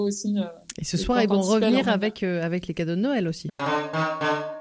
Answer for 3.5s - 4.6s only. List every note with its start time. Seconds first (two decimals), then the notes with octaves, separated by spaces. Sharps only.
3.59 C#3
3.66 D3
3.93 D#3
4.21 D3